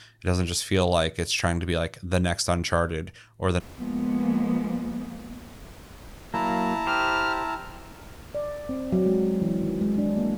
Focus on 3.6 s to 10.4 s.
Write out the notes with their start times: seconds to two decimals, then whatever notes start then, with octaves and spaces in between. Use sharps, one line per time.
3.77 F3 G#3 A#3 B3
6.34 F#3 A#3 E4 A5 A#5
6.87 G4 C5 F6
8.35 D5
8.69 C4
8.92 F#3
9.06 G#3
9.42 E3
9.63 D#3
9.81 G#3
9.98 D4
10.17 A#3